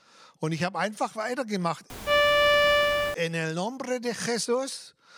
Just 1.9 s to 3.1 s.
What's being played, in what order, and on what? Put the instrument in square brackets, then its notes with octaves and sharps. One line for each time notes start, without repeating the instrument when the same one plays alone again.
[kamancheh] D5